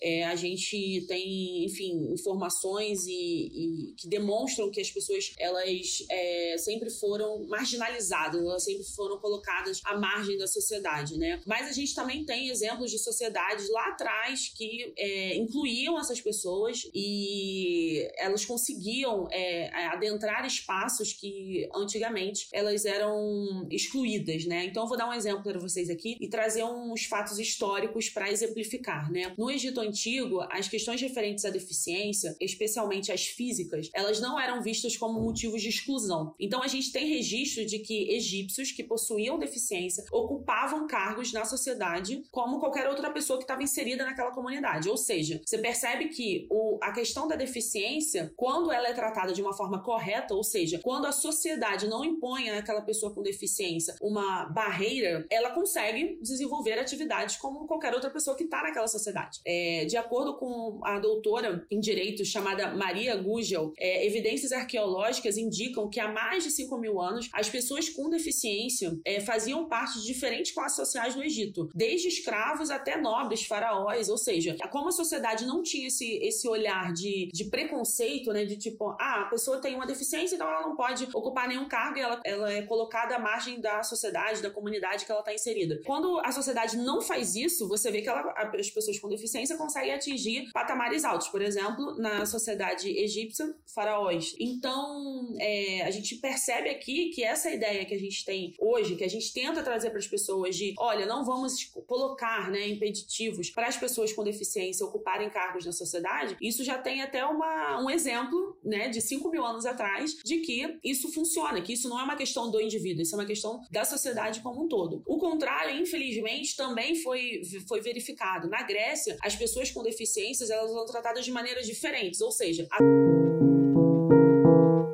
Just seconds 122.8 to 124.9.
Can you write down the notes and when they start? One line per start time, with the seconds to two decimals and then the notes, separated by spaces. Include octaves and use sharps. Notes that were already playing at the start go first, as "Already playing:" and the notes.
Already playing: C#3 A#4
123.06 E3
123.41 C#3
123.75 E3
124.10 C#3 A#4
124.45 E3